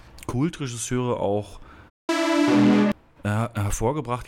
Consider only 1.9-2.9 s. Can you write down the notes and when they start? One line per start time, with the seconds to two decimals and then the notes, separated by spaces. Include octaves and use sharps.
2.09 D4 E4
2.47 B2 G#3 D4